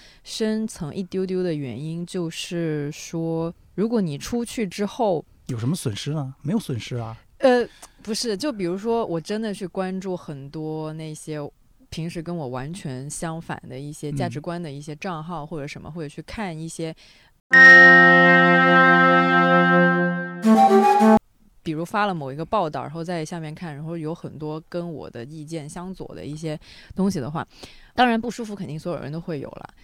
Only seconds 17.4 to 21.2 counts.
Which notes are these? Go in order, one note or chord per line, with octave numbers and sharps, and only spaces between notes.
F3 C4 A#6
A3
G5
G4
G#5
A3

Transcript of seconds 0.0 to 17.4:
深层一丢丢的原因，就是说，如果你出去之后有什么损失呢？没有损失啊。呃，不是，就比如说，我真的去关注很多那些平时跟我完全相反的一些价值观的一些账号或者什么，或者去看一些。